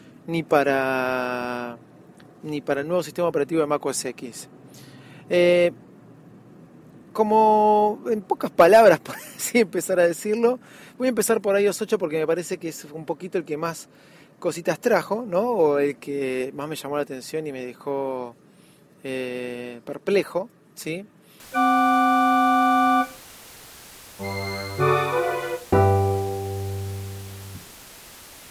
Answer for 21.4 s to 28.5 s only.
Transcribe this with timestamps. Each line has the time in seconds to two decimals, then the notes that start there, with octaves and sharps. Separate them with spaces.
21.54 C4 F#5 D6
24.19 G2 C7
24.77 C#3 F#4 A4 D5 D6 D#6
25.11 F4 B4
25.72 G2 G4 B4 E5